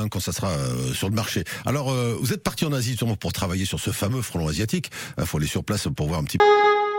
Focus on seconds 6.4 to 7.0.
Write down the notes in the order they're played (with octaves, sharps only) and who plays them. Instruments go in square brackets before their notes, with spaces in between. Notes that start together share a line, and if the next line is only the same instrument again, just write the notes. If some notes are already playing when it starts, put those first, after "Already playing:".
Already playing: [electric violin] G#4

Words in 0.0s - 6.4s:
hein, quand ça sera euh, sur le marché. Alors, euh, vous êtes parti en Asie justement pour travailler sur ce fameux frelon asiatique. Il faut aller sur place pour voir un petit